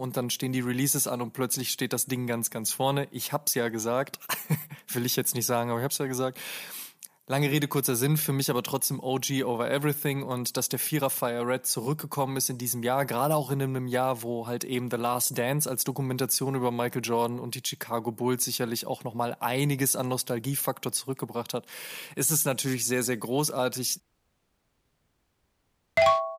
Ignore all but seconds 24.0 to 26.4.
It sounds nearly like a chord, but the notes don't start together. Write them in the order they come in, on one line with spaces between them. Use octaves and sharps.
E5 G5 C#6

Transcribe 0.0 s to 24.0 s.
und dann stehen die Releases an und plötzlich steht das Ding ganz, ganz vorne. Ich hab's ja gesagt, will ich jetzt nicht sagen, aber ich hab's ja gesagt. Lange Rede, kurzer Sinn, für mich aber trotzdem OG over everything und dass der Vierer Fire Red zurückgekommen ist in diesem Jahr, gerade auch in einem Jahr, wo halt eben The Last Dance als Dokumentation über Michael Jordan und die Chicago Bulls sicherlich auch nochmal einiges an Nostalgiefaktor zurückgebracht hat, ist es natürlich sehr, sehr großartig.